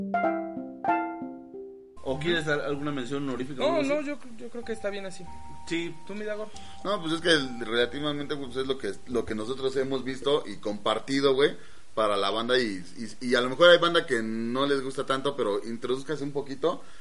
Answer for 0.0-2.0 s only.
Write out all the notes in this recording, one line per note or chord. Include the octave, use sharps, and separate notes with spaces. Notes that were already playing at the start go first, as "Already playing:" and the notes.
Already playing: G3
F5
E4 E5 G5
C4
G5
E4 F5 A5
C4
G4